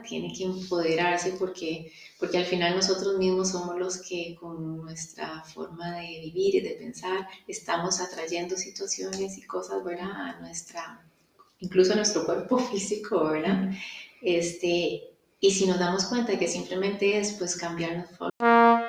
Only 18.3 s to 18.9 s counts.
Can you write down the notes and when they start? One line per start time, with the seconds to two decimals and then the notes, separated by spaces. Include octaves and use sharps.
18.42 A#3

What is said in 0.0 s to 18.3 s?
Tiene que empoderarse porque, porque al final nosotros mismos somos los que con nuestra forma de vivir y de pensar estamos atrayendo situaciones y cosas, ¿verdad? A nuestra, incluso a nuestro cuerpo físico, ¿verdad? Este, y si nos damos cuenta que simplemente es pues cambiar